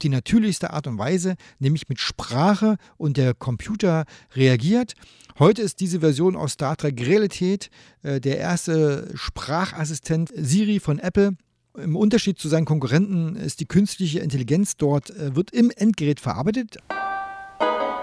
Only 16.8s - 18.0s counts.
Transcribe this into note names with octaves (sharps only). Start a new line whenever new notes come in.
G4
D#4 G#4 B4 G#5
B3 C#4